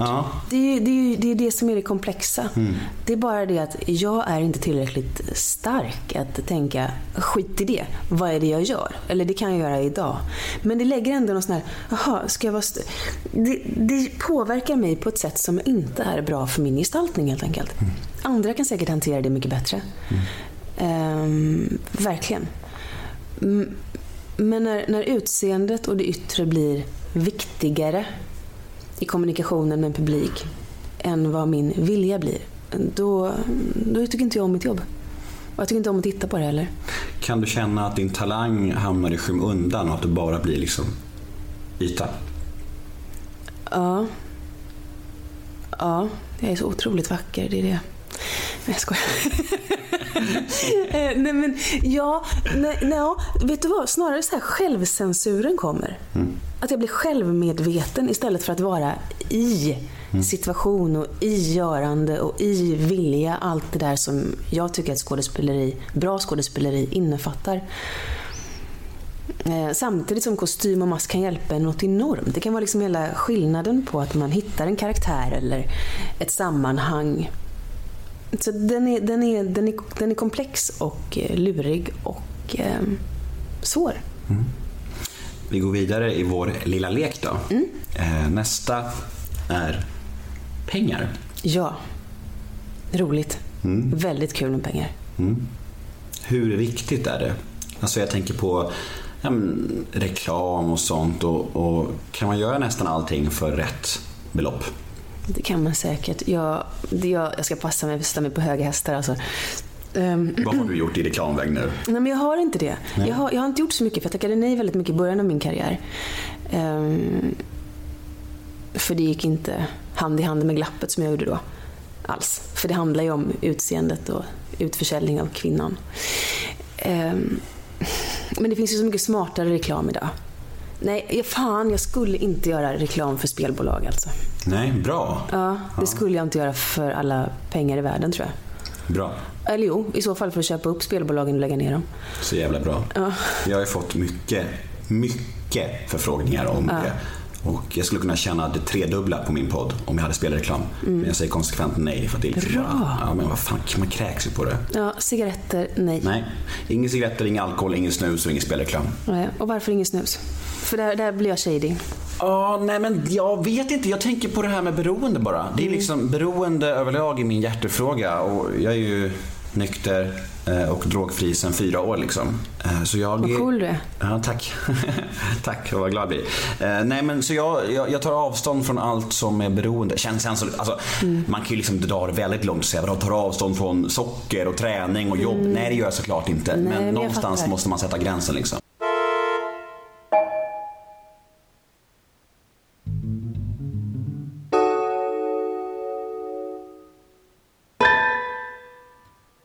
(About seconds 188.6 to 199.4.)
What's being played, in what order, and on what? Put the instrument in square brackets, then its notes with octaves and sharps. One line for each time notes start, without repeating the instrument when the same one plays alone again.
[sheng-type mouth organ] F4 A4 A#4 E5
[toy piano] D#5 G#5
[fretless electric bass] G#1
A2
A#2
G1
C#3
G#2
C3
D3
[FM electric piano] D#4 F#4 A4 C#5 F#5 D#6
[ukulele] B4 [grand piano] A5 G6 A6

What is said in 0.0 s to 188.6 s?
Ja. Det, är, det, är, det är det som är det komplexa. Det är bara det att jag är inte tillräckligt stark att tänka, skit i det, vad är det jag gör? Eller det kan jag göra idag. Men det lägger ändå någon sån här, jaha, ska jag vara... st-" Det, det påverkar mig på ett sätt som inte är bra för min gestaltning helt enkelt. Andra kan säkert hantera det mycket bättre. Ehm, verkligen. Men när, när utseendet och det yttre blir viktigare i kommunikationen med en publik än vad min vilja blir, då, då tycker inte jag om mitt jobb. Och jag tycker inte om att titta på det heller. Kan du känna att din talang hamnar i skymundan och att du bara blir liksom yta? Ja. Ja, jag är så otroligt vacker, det är det. Nej, jag skojar. Eh, nej men, ja, nej, nej, vet du vad? Snarare så här självcensuren kommer. Att jag blir självmedveten istället för att vara i situation och i görande och i vilja. Allt det där som jag tycker att skådespeleri, bra skådespeleri innefattar. Eh, samtidigt som kostym och mask kan hjälpa en något enormt. Det kan vara liksom hela skillnaden på att man hittar en karaktär eller ett sammanhang. Så den är, den är, den är, den är komplex och eh, lurig och eh, svår. Vi går vidare i vår lilla lek då. Eh, nästa är pengar. Ja. Roligt. Väldigt kul med pengar. Hur viktigt är det? Alltså jag tänker på ja, men, reklam och sånt och, och kan man göra nästan allting för rätt belopp? Det kan man säkert. Jag, det, jag, jag ska passa mig, sätta mig på höga hästar alltså. Ehm, Vad har du gjort i reklamväg nu? Nej, men jag har inte det. Jag har, jag har inte gjort så mycket, för jag tackade nej väldigt mycket i början av min karriär. Ehm, för det gick inte hand i hand med glappet som jag gjorde då. Alls. För det handlar ju om utseendet och utförsäljning av kvinnan. Ehm, men det finns ju så mycket smartare reklam idag. Nej, ja, fan, jag skulle inte göra reklam för spelbolag alltså. Nej, bra. Ja, det skulle jag inte göra för alla pengar i världen tror jag. Bra. Eller jo, i så fall för att köpa upp spelbolagen och lägga ner dem. Så jävla bra. Ja. Jag har ju fått mycket, mycket förfrågningar om det. Och jag skulle kunna tjäna det tredubbla på min podd om jag hade spelreklam. Men jag säger konsekvent nej för att det är liksom Bra. ja men vad fan, man kräks ju på det. Ja, cigaretter, nej. Nej, ingen cigaretter, ingen alkohol, ingen snus och ingen spelreklam. Nej, Och varför ingen snus? För där, där blir jag shady. Ja, nej men jag vet inte. Jag tänker på det här med beroende bara. Det är liksom beroende överlag i min hjärtefråga och jag är ju nykter eh, och drogfri sedan fyra år liksom. Eh, Så jag... Vad cool du är. Ja, tack. tack, vad glad jag blir. Eh, nej, men så jag, jag, jag tar avstånd från allt som är beroende. Känns alltså, Man kan ju liksom dra det väldigt långt och säga att tar avstånd från socker och träning och jobb. Nej, det gör jag såklart inte. men men någonstans måste man sätta gränsen liksom.